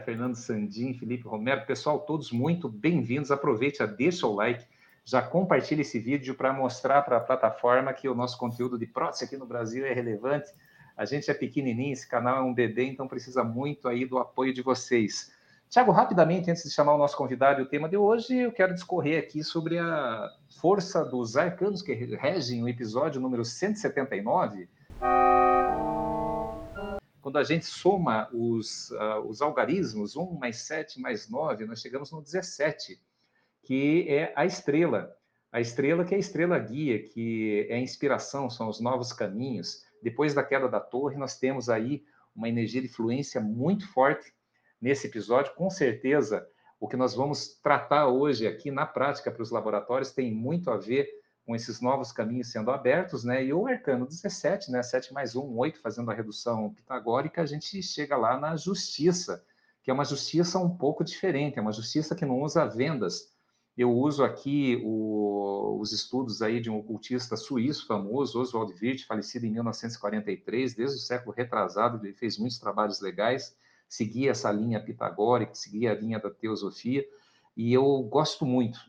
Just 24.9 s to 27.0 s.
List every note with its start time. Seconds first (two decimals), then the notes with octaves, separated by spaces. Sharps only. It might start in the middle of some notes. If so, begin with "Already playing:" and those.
25.02 C4 F#4 D#5 G5
25.66 D#3 A3
26.76 G3 G#3 F6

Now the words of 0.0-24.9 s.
Fernando Sandim, Felipe Romero. Pessoal, todos muito bem-vindos. Aproveite, deixa o like, já compartilhe esse vídeo para mostrar para a plataforma que o nosso conteúdo de prótese aqui no Brasil é relevante. A gente é pequenininho, esse canal é um bebê, então precisa muito aí do apoio de vocês. Tiago, rapidamente, antes de chamar o nosso convidado e o tema de hoje, eu quero discorrer aqui sobre a força dos arcanos que regem o episódio número 179,